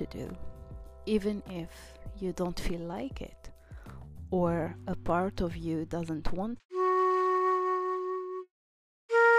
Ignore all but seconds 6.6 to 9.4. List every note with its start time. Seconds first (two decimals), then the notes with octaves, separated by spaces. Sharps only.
6.72 F#4
9.11 A#4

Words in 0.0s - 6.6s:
do, even if you don't feel like it, or a part of you doesn't want